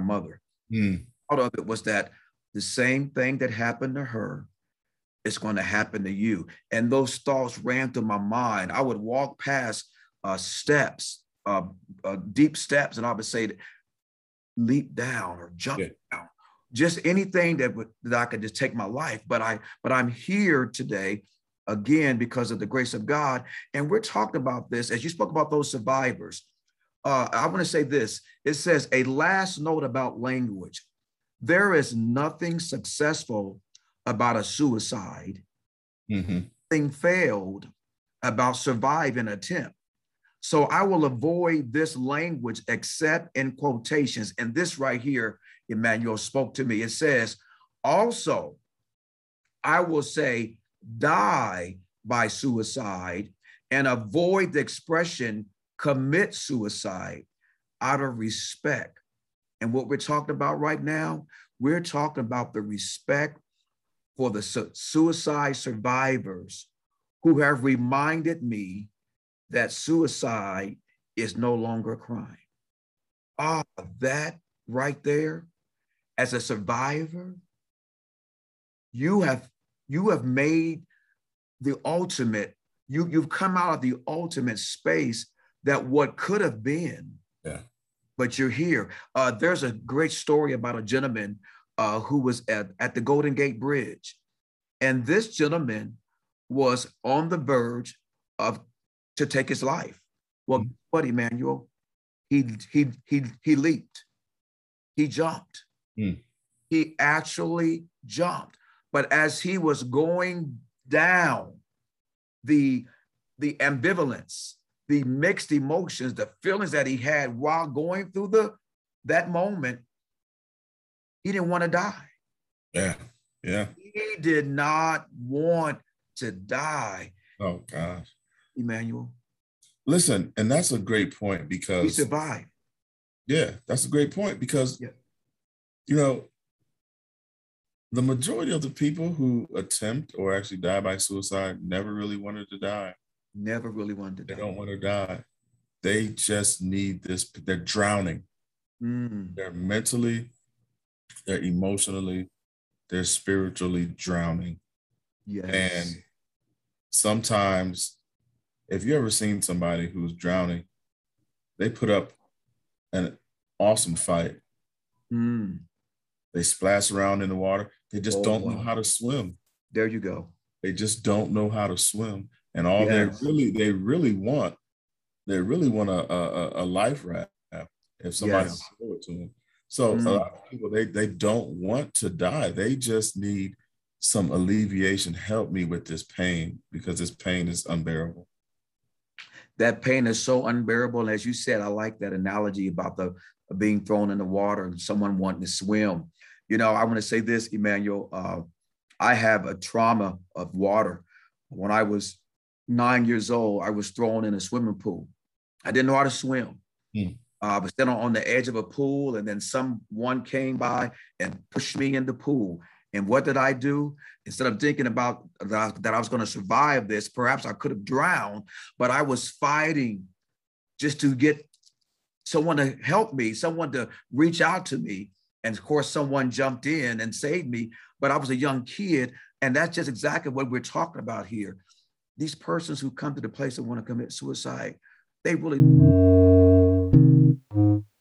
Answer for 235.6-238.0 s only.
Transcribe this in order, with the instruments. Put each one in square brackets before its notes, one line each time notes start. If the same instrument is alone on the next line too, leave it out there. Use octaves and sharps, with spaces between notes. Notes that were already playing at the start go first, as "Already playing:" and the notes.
Already playing: [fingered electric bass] C3 D#3
[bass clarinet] F#2
[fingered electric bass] C3 D#3
[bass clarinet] G#2